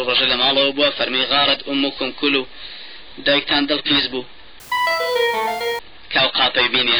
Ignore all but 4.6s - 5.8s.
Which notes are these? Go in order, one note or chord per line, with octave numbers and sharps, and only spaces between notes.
B5
E5
B4
A#4
A3
F5
A#4